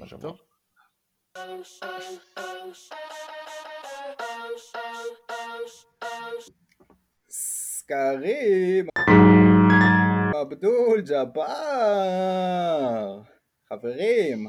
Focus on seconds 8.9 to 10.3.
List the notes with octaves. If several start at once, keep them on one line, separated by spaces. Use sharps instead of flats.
A6
G#2 F#3 B6
G#6
A6